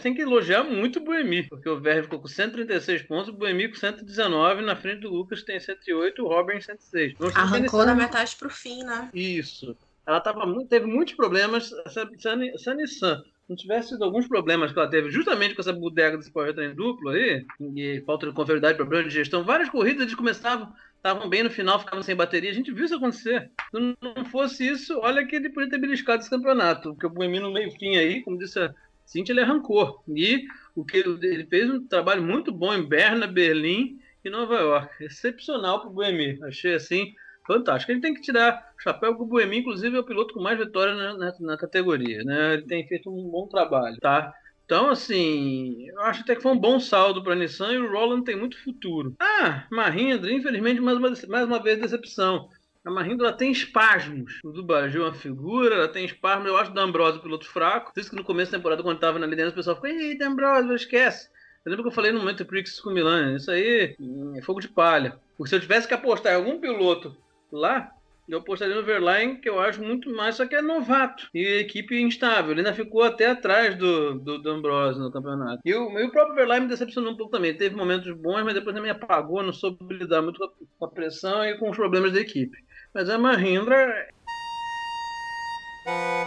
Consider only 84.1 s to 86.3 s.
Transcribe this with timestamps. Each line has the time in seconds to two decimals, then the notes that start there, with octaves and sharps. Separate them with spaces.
84.28 A#5
85.87 F3 B4 F#5